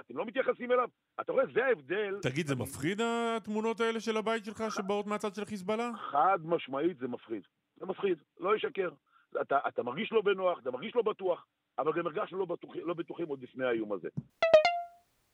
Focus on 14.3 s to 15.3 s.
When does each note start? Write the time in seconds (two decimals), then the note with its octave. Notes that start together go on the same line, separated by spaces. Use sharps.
14.42 E5
14.54 D#5
14.65 F5